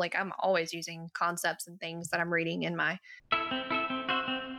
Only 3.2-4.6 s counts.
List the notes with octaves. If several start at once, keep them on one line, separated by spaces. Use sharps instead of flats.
E4 A4 E5
C4
E4 A4 E5
C4
F#4 C5 E5
C4